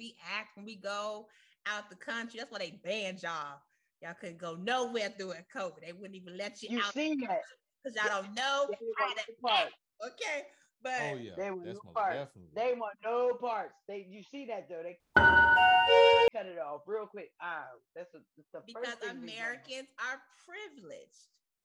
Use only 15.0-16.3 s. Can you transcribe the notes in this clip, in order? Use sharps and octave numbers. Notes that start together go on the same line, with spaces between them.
A#5 F#6
F#5 A#5
A#4 C#5